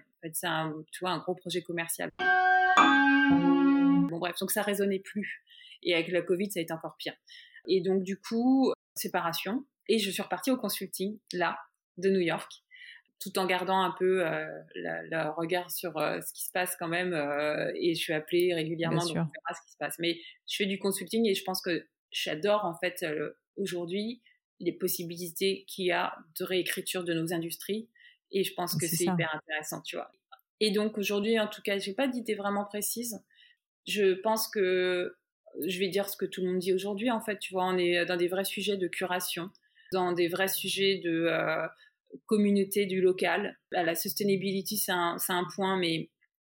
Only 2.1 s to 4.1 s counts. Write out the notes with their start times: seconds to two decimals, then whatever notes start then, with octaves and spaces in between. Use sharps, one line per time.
2.20 F#4 G6
2.77 C#4 D#6
3.30 F3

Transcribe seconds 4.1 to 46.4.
Bon, bref, donc ça résonnait plus. Et avec la Covid, ça a été encore pire. Et donc, du coup, séparation. Et je suis repartie au consulting, là, de New York tout en gardant un peu euh, le regard sur euh, ce qui se passe quand même euh, et je suis appelée régulièrement donc on verra ce qui se passe mais je fais du consulting et je pense que j'adore en fait euh, aujourd'hui les possibilités qu'il y a de réécriture de nos industries et je pense que c'est hyper intéressant, tu vois. Et donc aujourd'hui, en tout cas, j'ai pas d'idée vraiment précise. Je pense que je vais dire ce que tout le monde dit aujourd'hui. En fait, tu vois, on est dans des vrais sujets de curation, dans des vrais sujets de euh, communauté du local. La sustainability, c'est un, point, mais